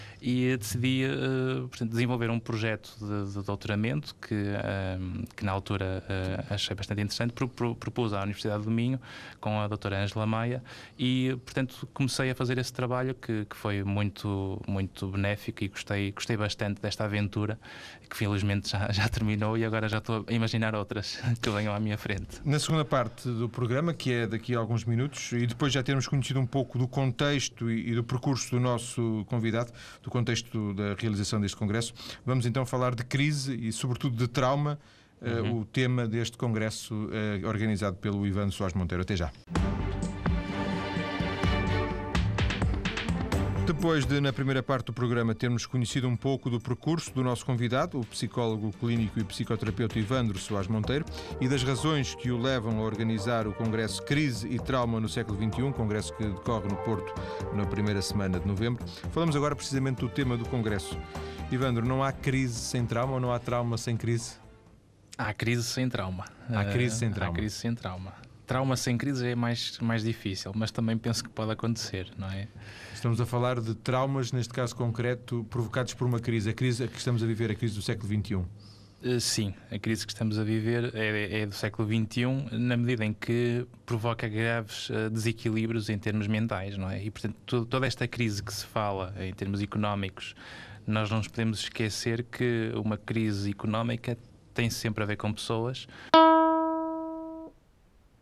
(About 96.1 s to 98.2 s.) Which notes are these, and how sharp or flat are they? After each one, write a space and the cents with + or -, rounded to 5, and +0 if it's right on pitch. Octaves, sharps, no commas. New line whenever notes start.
E4 -40